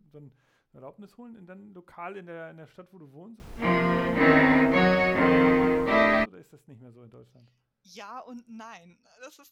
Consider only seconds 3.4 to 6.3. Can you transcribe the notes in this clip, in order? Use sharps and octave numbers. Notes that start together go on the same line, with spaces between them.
C3 F3 A#3
E2 D#3 E3 C4 C#4
F#3 F#4 C#5 D#5
F2 D#3 F3 C4
A3 D4 E4 G4 D#5